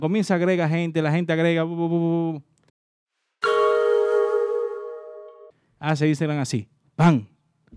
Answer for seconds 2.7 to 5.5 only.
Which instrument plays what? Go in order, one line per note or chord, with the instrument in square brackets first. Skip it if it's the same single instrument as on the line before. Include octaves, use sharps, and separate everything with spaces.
[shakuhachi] G#4 [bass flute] A#4 [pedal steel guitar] D#5 C#6 F6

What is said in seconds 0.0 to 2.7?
Comienza a agregar gente, la gente agrega. bu, bu, bu, bu, bu.